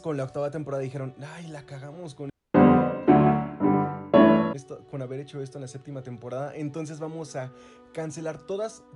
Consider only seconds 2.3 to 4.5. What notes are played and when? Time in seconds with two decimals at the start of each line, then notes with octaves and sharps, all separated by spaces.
2.54 F2 D3 G3 B3 C5
3.07 D2 D3 F#3 A3 C#4
3.60 G2 D3 G3
4.14 G2 E3 A3 C#4 C#5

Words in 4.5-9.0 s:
esto, con haber hecho esto en la séptima temporada. Entonces vamos a cancelar todas,